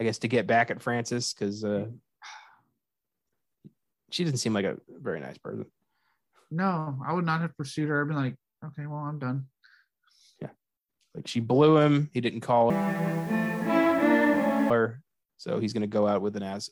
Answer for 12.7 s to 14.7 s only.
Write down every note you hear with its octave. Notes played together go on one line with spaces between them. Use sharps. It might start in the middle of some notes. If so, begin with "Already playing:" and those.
Already playing: E3 G3
F3 A3
C#4 E4
A#3 D4
A3 C#4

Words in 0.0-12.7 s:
guess to get back at Francis because uh, she doesn't seem like a very nice person. No, I would not have pursued her. I'd been like, okay, well, I'm done. Yeah. Like she blew him. He didn't call